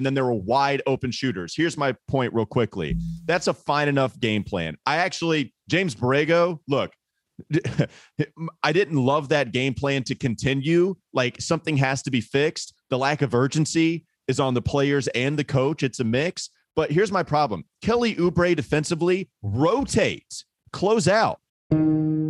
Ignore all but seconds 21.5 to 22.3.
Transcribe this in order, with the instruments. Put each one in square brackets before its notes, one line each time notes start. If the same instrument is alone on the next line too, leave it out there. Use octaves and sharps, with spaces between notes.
[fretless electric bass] D#3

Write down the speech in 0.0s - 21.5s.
And then there were wide open shooters. Here's my point, real quickly. That's a fine enough game plan. I actually, James Borrego, look, I didn't love that game plan to continue. Like something has to be fixed. The lack of urgency is on the players and the coach. It's a mix. But here's my problem Kelly Oubre defensively, rotate, close out.